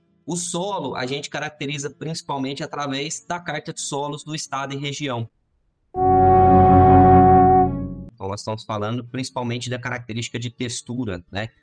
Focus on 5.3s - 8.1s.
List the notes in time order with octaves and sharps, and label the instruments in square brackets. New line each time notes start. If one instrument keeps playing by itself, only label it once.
[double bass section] F1 F#2 C#4 [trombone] F#4